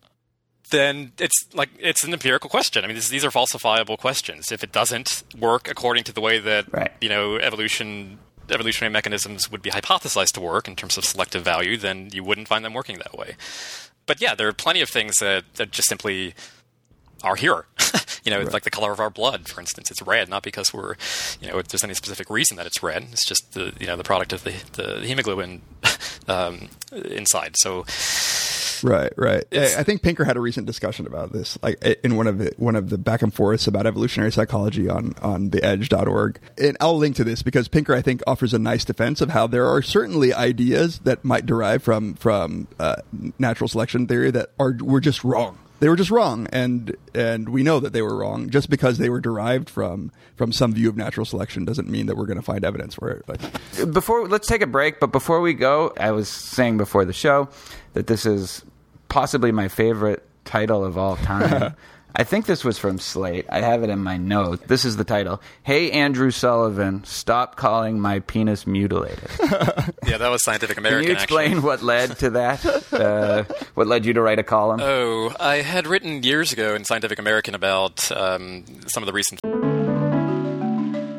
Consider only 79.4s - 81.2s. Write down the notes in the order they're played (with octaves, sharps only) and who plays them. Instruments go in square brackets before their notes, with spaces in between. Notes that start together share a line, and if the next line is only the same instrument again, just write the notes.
[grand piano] A3
B3
[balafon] D3 [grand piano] A3 C#4
[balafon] G#3
[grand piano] B3 D4
[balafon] D3
[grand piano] D4
[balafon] B3 [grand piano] C#4 E4
[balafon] F#4
D5
A3
D4
D5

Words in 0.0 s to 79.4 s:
then it's like it's an empirical question. I mean, this, these are falsifiable questions. If it doesn't work according to the way that Right. you know evolution evolutionary mechanisms would be hypothesized to work in terms of selective value, then you wouldn't find them working that way. But yeah, there are plenty of things that, that just simply are here. you know, it's like the color of our blood, for instance. It's red, not because we're, you know, if there's any specific reason that it's red. It's just the, you know, the product of the, the hemoglobin um, inside. So, Right, right. I I think Pinker had a recent discussion about this, like in one of the one of the back and forths about evolutionary psychology on on the theedge.org. And I'll link to this because Pinker, I think, offers a nice defense of how there are certainly ideas that might derive from from uh, natural selection theory that are were just wrong. They were just wrong, and and we know that they were wrong. Just because they were derived from from some view of natural selection doesn't mean that we're going to find evidence for it. Like, before let's take a break but before we go i was saying before the show that this is possibly my favorite title of all time i think this was from slate. I have it in my note this is the title. Hey andrew sullivan stop calling my penis mutilated. Yeah, that was Scientific American. can you explain actually. what led to that? Uh, what led you to write a column? Oh, I had written years ago in Scientific American about um, some of the recent